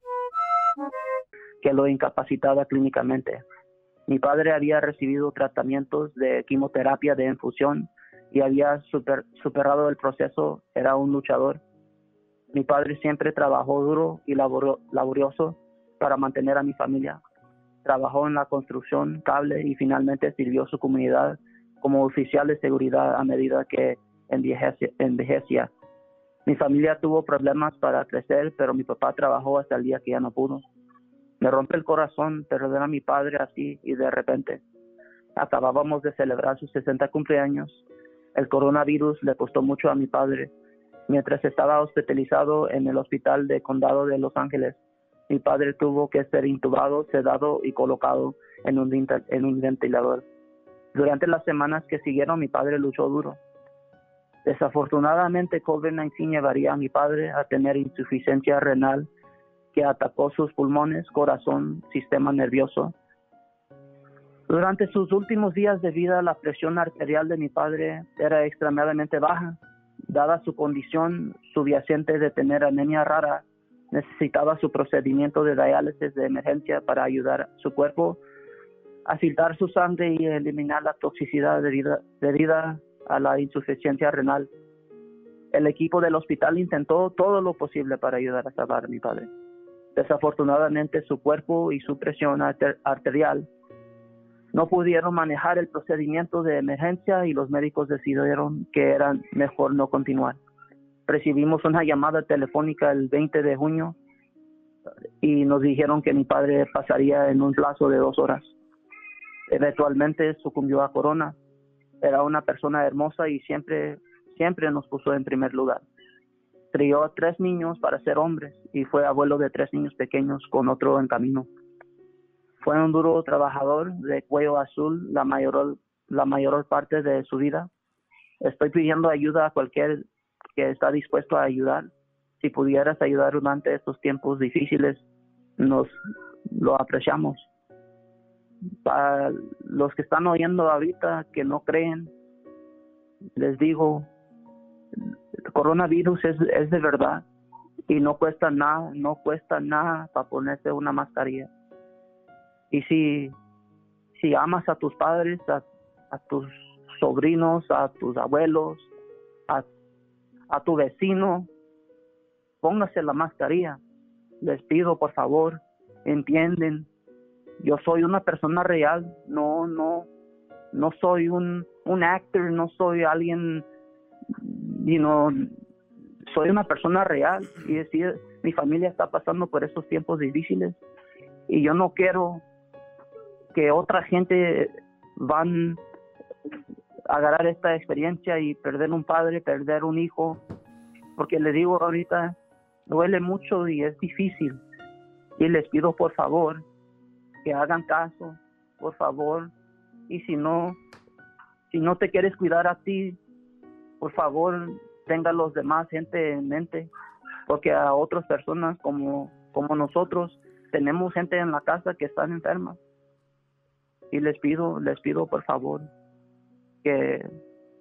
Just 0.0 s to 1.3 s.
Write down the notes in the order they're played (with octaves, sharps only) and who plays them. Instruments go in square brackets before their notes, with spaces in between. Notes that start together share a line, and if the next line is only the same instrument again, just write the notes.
[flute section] B4
F5 E6
C#4 D4
C5 D#5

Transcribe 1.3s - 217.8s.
que lo incapacitaba clínicamente. Mi padre había recibido tratamientos de quimioterapia de infusión y había superado el proceso, era un luchador. Mi padre siempre trabajó duro y laborioso para mantener a mi familia trabajó en la construcción, cable y finalmente sirvió su comunidad como oficial de seguridad a medida que envejecía. Mi familia tuvo problemas para crecer, pero mi papá trabajó hasta el día que ya no pudo. Me rompe el corazón perder a mi padre así y de repente. Acabábamos de celebrar sus 60 cumpleaños. El coronavirus le costó mucho a mi padre mientras estaba hospitalizado en el hospital de condado de Los Ángeles. Mi padre tuvo que ser intubado, sedado y colocado en un, en un ventilador. Durante las semanas que siguieron, mi padre luchó duro. Desafortunadamente, COVID-19 llevaría a mi padre a tener insuficiencia renal que atacó sus pulmones, corazón, sistema nervioso. Durante sus últimos días de vida, la presión arterial de mi padre era extremadamente baja. Dada su condición subyacente de tener anemia rara, necesitaba su procedimiento de diálisis de emergencia para ayudar a su cuerpo a filtrar su sangre y eliminar la toxicidad debida, a la insuficiencia renal. El equipo del hospital intentó todo lo posible para ayudar a salvar a mi padre. Desafortunadamente su cuerpo y su presión arterial no pudieron manejar el procedimiento de emergencia y los médicos decidieron que era mejor no continuar recibimos una llamada telefónica el 20 de junio y nos dijeron que mi padre pasaría en un plazo de dos horas. Eventualmente sucumbió a corona. Era una persona hermosa y siempre, siempre nos puso en primer lugar. Crió a tres niños para ser hombres y fue abuelo de tres niños pequeños con otro en camino. Fue un duro trabajador de cuello azul la mayor, la mayor parte de su vida. Estoy pidiendo ayuda a cualquier que está dispuesto a ayudar. Si pudieras ayudar durante estos tiempos difíciles, nos lo apreciamos. Para los que están oyendo ahorita que no creen, les digo, el coronavirus es, es de verdad y no cuesta nada, no cuesta nada para ponerse una mascarilla. Y si, si amas a tus padres, a, a tus sobrinos, a tus abuelos, a tu vecino, póngase la mascarilla. Les pido, por favor, entienden. Yo soy una persona real, no, no, no soy un, un actor, no soy alguien, you know, soy una persona real y decir, mi familia está pasando por esos tiempos difíciles y yo no quiero que otra gente van agarrar esta experiencia y perder un padre, perder un hijo, porque le digo ahorita, duele mucho y es difícil. Y les pido por favor que hagan caso, por favor, y si no, si no te quieres cuidar a ti, por favor, tenga a los demás gente en mente, porque a otras personas como, como nosotros tenemos gente en la casa que están enfermas. Y les pido, les pido por favor que,